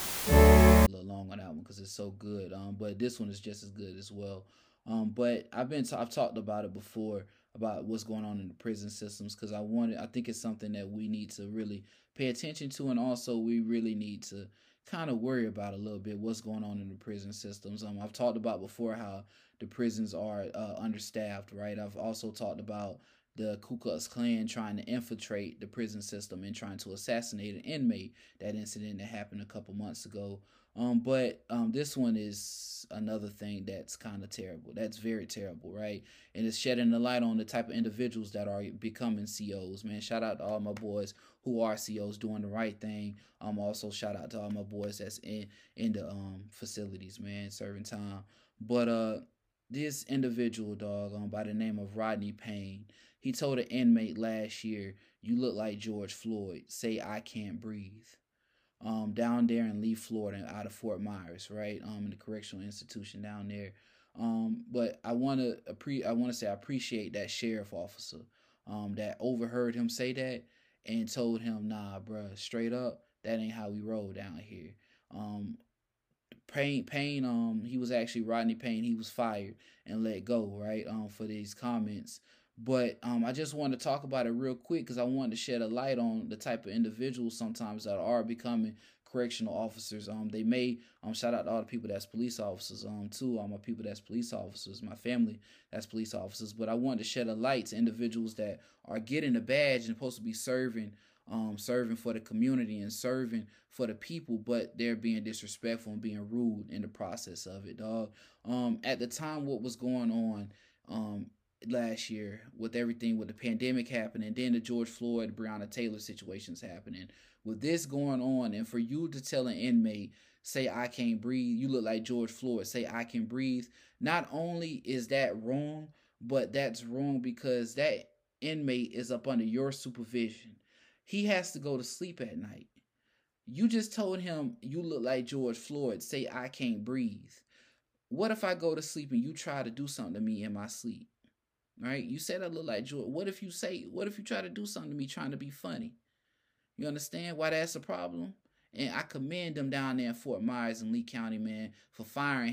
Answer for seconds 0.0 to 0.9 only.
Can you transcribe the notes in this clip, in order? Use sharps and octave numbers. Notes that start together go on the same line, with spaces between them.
D2 D3 F#3 A4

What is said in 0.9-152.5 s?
little long on that one because it's so good. Um, but this one is just as good as well. Um, but I've been t- I've talked about it before about what's going on in the prison systems because I wanted I think it's something that we need to really pay attention to and also we really need to kind of worry about a little bit what's going on in the prison systems. Um, I've talked about before how the prisons are uh, understaffed, right? I've also talked about the Ku Klux Klan trying to infiltrate the prison system and trying to assassinate an inmate. That incident that happened a couple months ago. Um, but um, this one is another thing that's kind of terrible. That's very terrible, right? And it's shedding the light on the type of individuals that are becoming COs. Man, shout out to all my boys who are COs doing the right thing. Um, also shout out to all my boys that's in in the um facilities, man, serving time. But uh, this individual dog um, by the name of Rodney Payne, he told an inmate last year, "You look like George Floyd. Say I can't breathe." Um, down there in Lee, Florida, out of Fort Myers, right? Um, in the correctional institution down there. Um, but I want to appre- I want to say I appreciate that sheriff officer, um, that overheard him say that and told him, "Nah, bruh, straight up, that ain't how we roll down here." Um, Payne, Payne, um, he was actually Rodney Payne. He was fired and let go, right, um, for these comments. But um, I just want to talk about it real quick because I wanted to shed a light on the type of individuals sometimes that are becoming correctional officers. Um, they may um shout out to all the people that's police officers. Um, too, all my people that's police officers, my family that's police officers. But I wanted to shed a light to individuals that are getting a badge and supposed to be serving um, serving for the community and serving for the people, but they're being disrespectful and being rude in the process of it, dog. Um, at the time, what was going on, um, last year with everything with the pandemic happening, then the George Floyd, Breonna Taylor situations happening. With this going on, and for you to tell an inmate, say I can't breathe, you look like George Floyd, say I can breathe. Not only is that wrong, but that's wrong because that inmate is up under your supervision. He has to go to sleep at night. You just told him you look like George Floyd, say I can't breathe. What if I go to sleep and you try to do something to me in my sleep? Right? You said I look like George. What if you say, what if you try to do something to me trying to be funny? You understand why that's a problem? And I commend them down there in Fort Myers and Lee County, man, for firing